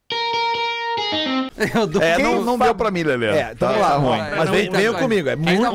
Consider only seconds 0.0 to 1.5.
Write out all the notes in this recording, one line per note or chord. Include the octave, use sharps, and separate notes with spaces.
A#4
A#4
A#4
G#4
D#4
C4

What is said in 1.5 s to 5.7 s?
eu dou É, Quem não, não deu pra mim, Lelê. É, então Tá- vamos lá. tá ruim. É, Mas não, vem, tá bom. comigo, é Ainda muito...